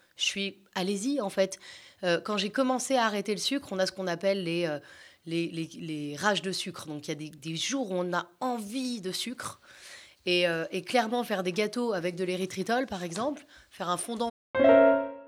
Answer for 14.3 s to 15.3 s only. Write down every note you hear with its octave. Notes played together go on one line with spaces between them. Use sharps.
C#4 A#4 C5 E5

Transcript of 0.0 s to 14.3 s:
je suis allez-y en fait. Euh, quand j'ai commencé à arrêter le sucre, on a ce qu'on appelle les, euh, les, les, les rages de sucre. Donc il y a des, des jours où on a envie de sucre. Et, euh, et clairement, faire des gâteaux avec de l'érythritol, par exemple, faire un fondant